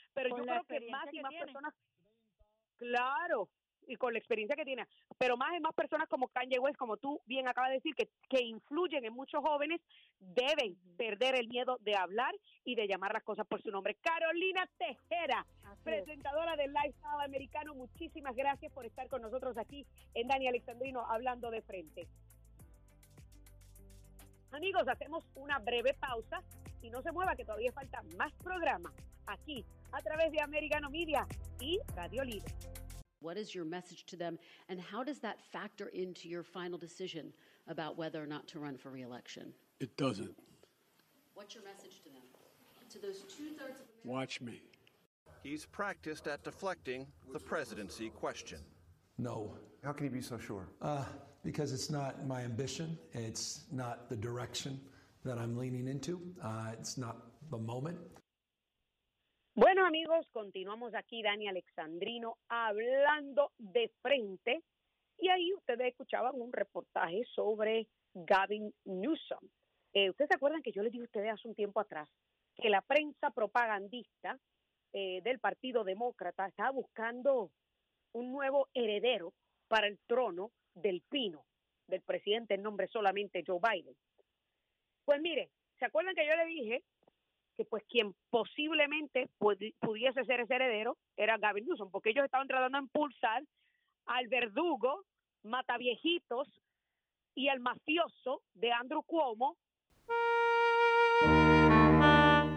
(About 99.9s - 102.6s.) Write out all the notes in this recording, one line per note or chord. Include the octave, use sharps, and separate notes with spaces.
A#4
D#2
A3
D4